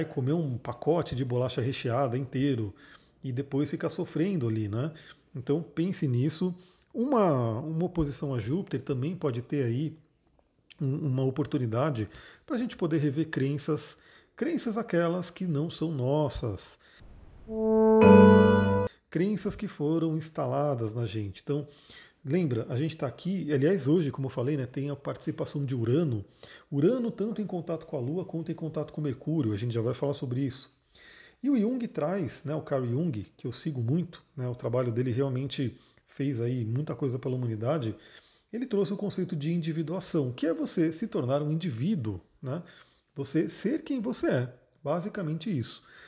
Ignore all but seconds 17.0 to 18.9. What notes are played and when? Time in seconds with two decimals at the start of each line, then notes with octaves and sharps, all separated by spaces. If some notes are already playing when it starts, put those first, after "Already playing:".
17.50 A3
18.01 G2 G#4 B4 D#7